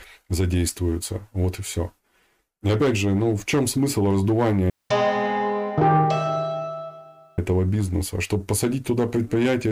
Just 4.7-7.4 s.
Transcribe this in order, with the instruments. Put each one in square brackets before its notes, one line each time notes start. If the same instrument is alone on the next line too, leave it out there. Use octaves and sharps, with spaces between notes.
[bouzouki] G#3 B3 C4
[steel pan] D#3 G4
[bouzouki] E5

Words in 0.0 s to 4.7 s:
задействуются. Вот и все. И опять же, ну в чем смысл раздувания